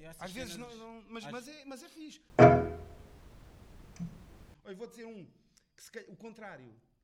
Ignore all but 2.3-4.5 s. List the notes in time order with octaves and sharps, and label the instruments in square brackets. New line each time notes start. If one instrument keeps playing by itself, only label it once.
[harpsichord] E2 B2 D3 A3 E4 F5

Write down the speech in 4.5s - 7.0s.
Olha, eu vou dizer um, que se calhar- o contrário,